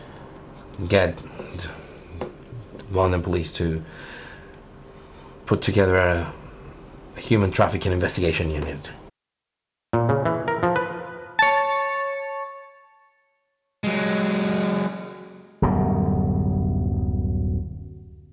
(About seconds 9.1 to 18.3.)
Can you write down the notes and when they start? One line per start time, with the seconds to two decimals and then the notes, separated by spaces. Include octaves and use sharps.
9.93 A#2
10.09 C#3
10.25 E3
10.48 A#4
10.63 F3
10.76 B4
11.39 C#5 A5
13.84 F#3 G#3
15.62 D1 F#2 B2 G3